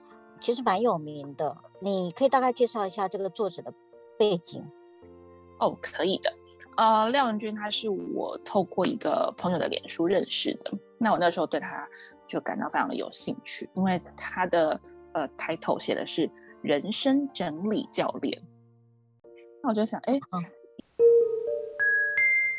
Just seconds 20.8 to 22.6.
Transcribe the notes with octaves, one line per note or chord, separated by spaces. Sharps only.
A#4
A4
D5
G#6
C7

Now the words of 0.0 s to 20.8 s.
其实蛮有名的，你可以大概介绍一下这个作者的背景？哦，可以的。呃，廖文君他是我透过一个朋友的脸书认识的。那我那时候对他就感到非常的有兴趣，因为他的呃抬头写的是人生整理教练。那我就想，哎，嗯，